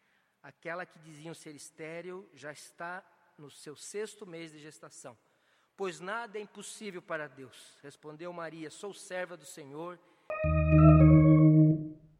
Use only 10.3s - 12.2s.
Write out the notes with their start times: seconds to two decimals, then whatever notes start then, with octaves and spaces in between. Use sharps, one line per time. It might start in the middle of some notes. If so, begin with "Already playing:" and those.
Already playing: D#5
10.44 D#2
10.72 D#3
10.78 E5
10.89 D#5
11.00 D#3 C#5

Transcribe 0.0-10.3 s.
Aquela que diziam ser estéril já está no seu sexto mês de gestação. Pois nada é impossível para Deus. Respondeu Maria: Sou serva do Senhor,